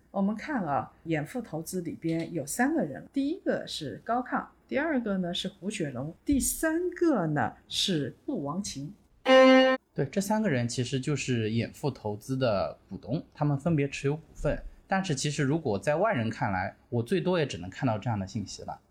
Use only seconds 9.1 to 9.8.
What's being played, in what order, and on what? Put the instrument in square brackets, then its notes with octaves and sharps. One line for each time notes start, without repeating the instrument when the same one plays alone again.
[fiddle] C4